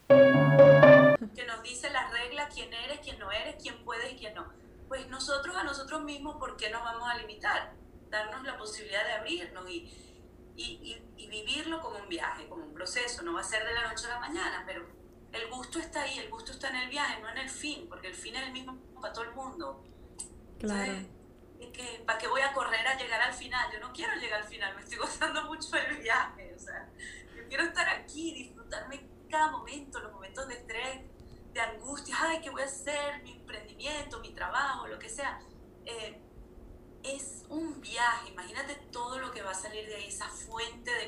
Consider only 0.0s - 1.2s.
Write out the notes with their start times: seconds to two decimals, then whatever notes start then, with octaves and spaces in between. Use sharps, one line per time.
0.09 C3 C#5
0.34 D2
0.58 D2 C#5
0.83 C3 D5